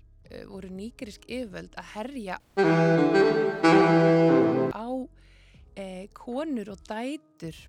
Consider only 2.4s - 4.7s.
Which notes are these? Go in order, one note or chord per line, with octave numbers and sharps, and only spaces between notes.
G3
E3
D3
G3
A3
E3
G3
E3
C3
A2
C3